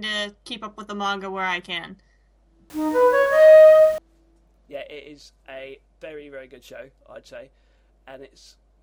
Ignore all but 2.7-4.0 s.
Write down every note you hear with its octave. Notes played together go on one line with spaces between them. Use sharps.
D#4
B4
C#5
D#5